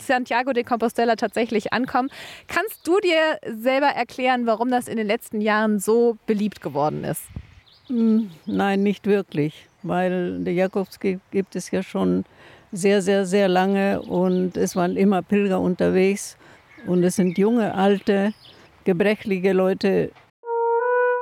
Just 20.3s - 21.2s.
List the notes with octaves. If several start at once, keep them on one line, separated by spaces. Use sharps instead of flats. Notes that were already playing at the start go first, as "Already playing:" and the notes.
A#4
B4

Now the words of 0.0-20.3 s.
Santiago de Compostela tatsächlich ankommen. Kannst du dir selber erklären, warum das in den letzten Jahren so beliebt geworden ist? Hm, nein, nicht wirklich, weil der Jakobsweg gibt es ja schon sehr, sehr, sehr lange und es waren immer Pilger unterwegs. Und es sind junge, alte, gebrechliche Leute.